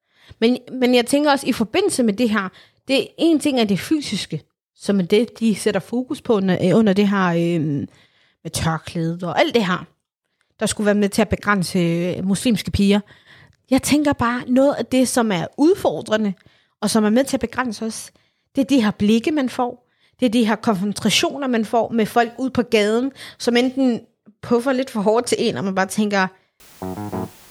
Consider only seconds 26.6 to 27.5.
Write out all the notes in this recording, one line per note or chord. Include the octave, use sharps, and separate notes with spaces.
F#2
G#2
F#2 A2